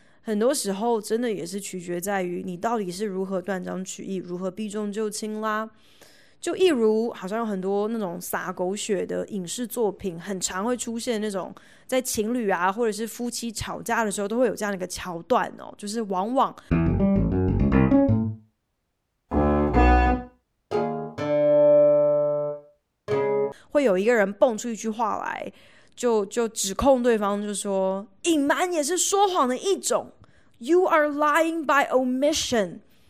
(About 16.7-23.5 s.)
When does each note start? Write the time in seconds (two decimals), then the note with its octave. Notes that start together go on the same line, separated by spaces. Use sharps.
16.71 E2
16.86 F#1
17.00 G3
17.16 A1
17.32 F#2
17.48 F#1
17.59 C#2
17.72 C2
17.91 C#4
18.08 A2
19.31 D2
19.72 B1 B3
20.71 D#2 G#4 F5
21.18 D3 D4
23.08 C#3 G#3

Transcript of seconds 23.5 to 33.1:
会有一个人蹦出一句话来，就就指控对方，就说隐瞒也是说谎的一种，You are lying by omission。